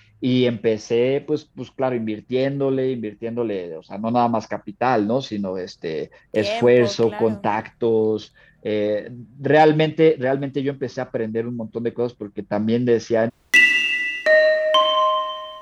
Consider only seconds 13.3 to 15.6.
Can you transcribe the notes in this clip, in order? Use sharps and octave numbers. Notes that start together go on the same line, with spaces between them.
B6 E7 F7
D#5
C6